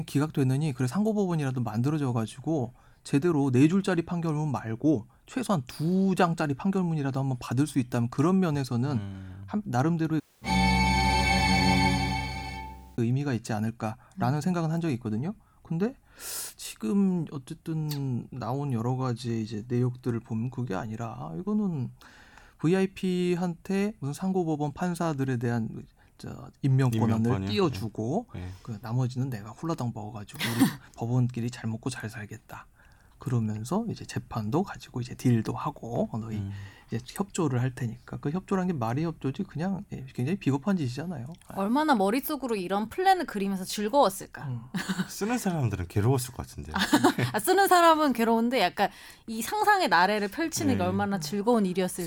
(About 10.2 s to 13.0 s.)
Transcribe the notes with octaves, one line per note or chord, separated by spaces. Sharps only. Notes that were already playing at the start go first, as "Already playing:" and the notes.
C2 F#2 G5 A5 C#7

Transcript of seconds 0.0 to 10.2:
기각되느니 그래 상고 법원이라도 만들어져 가지고 제대로 네 줄짜리 판결문 말고 최소한 두 장짜리 판결문이라도 한번 받을 수 있다면 그런 면에서는 음. 한, 나름대로의